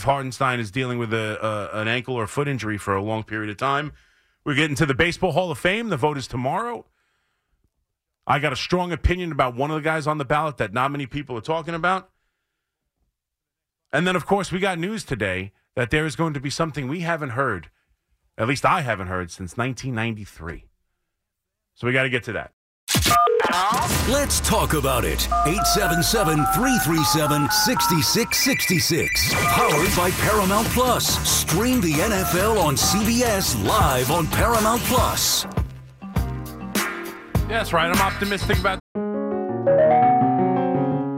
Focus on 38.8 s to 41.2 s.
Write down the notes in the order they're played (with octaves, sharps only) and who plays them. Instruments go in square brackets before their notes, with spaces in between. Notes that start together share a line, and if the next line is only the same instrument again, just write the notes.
[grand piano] G#3
C#4
F#4
A#2
[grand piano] D#3 [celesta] C#5
[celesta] D#5
[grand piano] A#3
[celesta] F#5
[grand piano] C3 [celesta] F#5
[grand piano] C3
F#3
C4
C#3
C#3